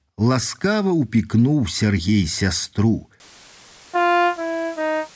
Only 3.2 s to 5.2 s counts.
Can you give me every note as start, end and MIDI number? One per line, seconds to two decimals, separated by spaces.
3.94 4.29 65
4.38 4.71 64
4.77 5.00 63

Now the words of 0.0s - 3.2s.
Ласкава упікнуў Сергей сястру.